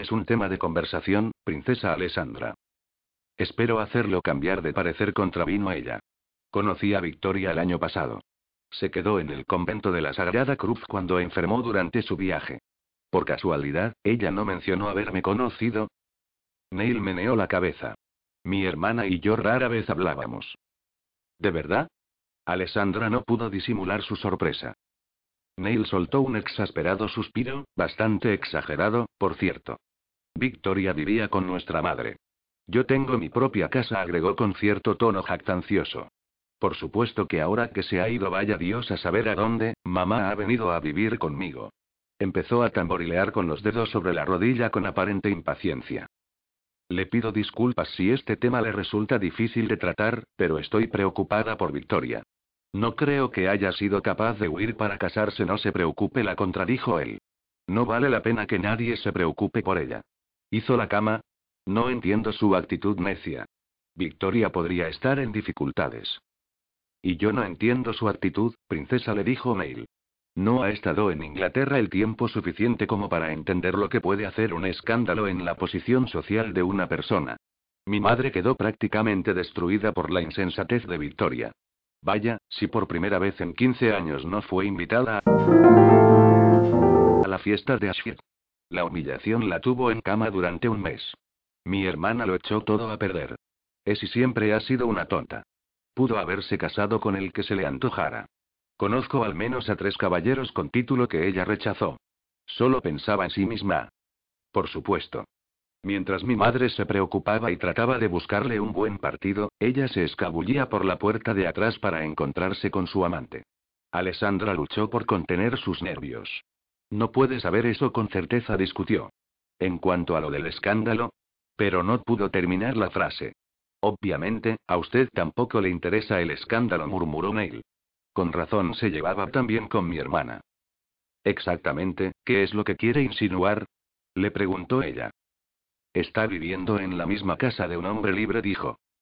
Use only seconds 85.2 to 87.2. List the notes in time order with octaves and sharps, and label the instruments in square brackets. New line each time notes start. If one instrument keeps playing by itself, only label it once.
[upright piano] A1 [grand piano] A#4
[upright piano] F3 [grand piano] E4
[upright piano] A2 [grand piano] F4
[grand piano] G4
[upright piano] A3 [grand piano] A4
[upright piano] A2
F3
F3
E2
[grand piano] G4
[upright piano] F3 [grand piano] A4
[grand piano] G4